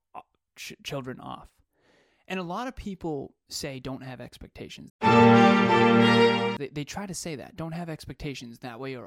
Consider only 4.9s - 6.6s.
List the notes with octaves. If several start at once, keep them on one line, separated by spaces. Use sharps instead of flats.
A#2 G3 A4
G4
A#2 G3 A4
A#4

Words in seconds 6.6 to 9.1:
They, they try to say that. Don't have expectations. That way you're